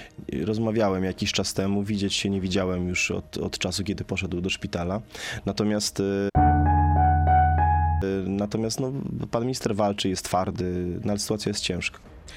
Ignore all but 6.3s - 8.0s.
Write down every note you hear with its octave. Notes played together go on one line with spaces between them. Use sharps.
E2 D3 A3 D4 F#5
G#5
F#5
F#5
G#5